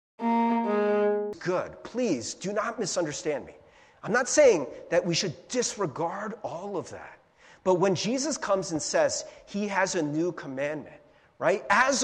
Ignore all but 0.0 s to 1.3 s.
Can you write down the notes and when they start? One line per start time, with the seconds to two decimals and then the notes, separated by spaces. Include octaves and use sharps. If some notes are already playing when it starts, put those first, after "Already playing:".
0.21 A#3
0.66 G#3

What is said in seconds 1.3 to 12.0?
good. Please do not misunderstand me. I'm not saying that we should disregard all of that. But when Jesus comes and says he has a new commandment, right? As